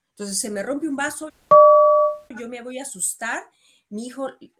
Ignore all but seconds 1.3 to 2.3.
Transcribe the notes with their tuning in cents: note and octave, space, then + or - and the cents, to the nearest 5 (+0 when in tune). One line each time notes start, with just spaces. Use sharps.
D5 +40 D6 -45